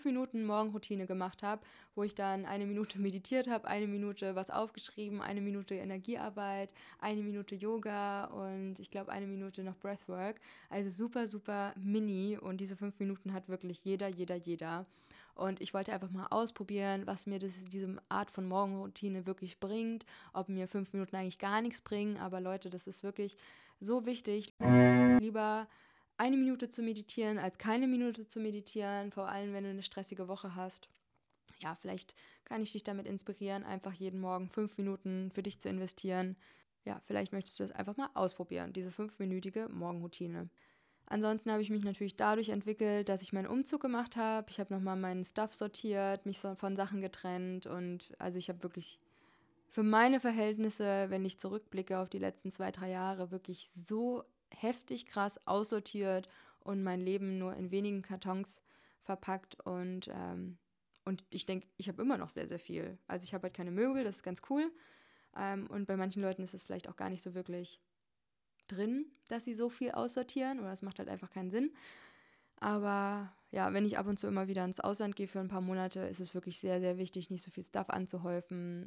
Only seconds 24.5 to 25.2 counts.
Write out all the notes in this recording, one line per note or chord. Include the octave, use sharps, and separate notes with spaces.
B2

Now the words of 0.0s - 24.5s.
Minuten Morgenroutine gemacht habe, wo ich dann eine Minute meditiert habe, eine Minute was aufgeschrieben, eine Minute Energiearbeit, eine Minute Yoga und ich glaube eine Minute noch Breathwork. Also super, super mini und diese fünf Minuten hat wirklich jeder, jeder, jeder. Und ich wollte einfach mal ausprobieren, was mir das, diese Art von Morgenroutine wirklich bringt, ob mir fünf Minuten eigentlich gar nichts bringen. Aber Leute, das ist wirklich so wichtig.